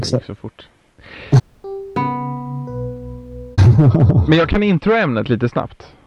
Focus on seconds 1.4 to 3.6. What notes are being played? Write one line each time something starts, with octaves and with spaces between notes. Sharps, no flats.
G4
C#3 B3
B1 B4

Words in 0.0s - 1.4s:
Exakt. så fort.